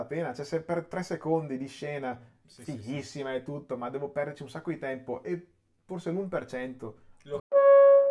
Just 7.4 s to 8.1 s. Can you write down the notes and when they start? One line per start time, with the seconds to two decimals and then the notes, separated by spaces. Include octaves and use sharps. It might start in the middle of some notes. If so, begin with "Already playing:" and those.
7.54 C#5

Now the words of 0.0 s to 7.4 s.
pena. Cioè se per tre secondi di scena fighissima e tutto, ma devo perderci un sacco di tempo e forse l'1% Lo